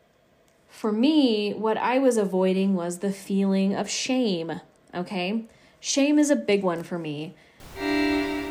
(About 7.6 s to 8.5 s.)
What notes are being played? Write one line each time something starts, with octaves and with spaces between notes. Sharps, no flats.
D4 E4 G4 F5 A#5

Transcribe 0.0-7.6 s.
for me, what I was avoiding was the feeling of shame. Okay. Shame is a big one for me.